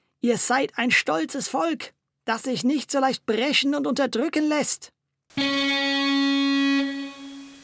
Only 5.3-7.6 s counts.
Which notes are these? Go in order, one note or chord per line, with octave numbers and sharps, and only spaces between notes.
C#4 C#5